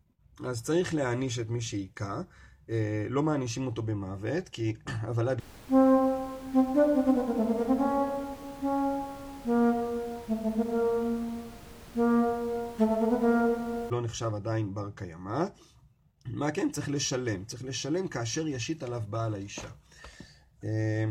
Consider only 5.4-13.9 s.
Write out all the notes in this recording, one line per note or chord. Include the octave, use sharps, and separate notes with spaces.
C4
C4
D4
C4
C4
B3
A#3
A3
A#3
A#3
C4
C#4
C#4
A#3
A3
A3
A#3
A#3
A#3
A3
A3
A#3
B3
A#3